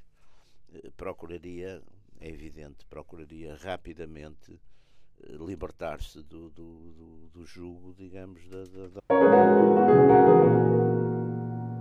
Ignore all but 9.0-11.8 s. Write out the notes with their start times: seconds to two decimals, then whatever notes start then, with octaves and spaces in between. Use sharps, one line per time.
9.10 C#4 A#4 C#5
9.21 G#4 B4
9.26 G#3
9.32 F#4 A#4
9.43 G#3
9.60 E4
9.76 B3 F#4
9.88 G#4
9.93 C#3
9.98 G#4
10.09 C#2 F#4 A#4
10.26 E3 G#4 B4
10.42 A#2 F#4 A#4